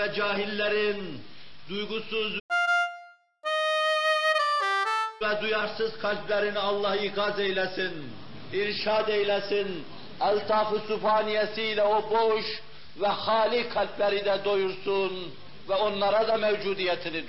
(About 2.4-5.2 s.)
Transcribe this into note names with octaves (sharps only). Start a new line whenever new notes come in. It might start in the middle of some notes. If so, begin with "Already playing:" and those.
F5
F5
D#5
D#5
D5
G4
A4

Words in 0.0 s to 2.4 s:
ve cahillerin, duygusuz